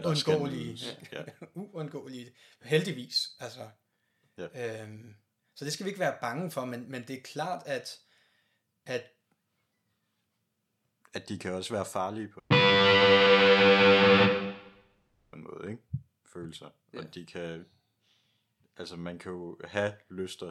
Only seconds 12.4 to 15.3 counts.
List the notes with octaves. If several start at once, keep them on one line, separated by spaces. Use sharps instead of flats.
G3 B4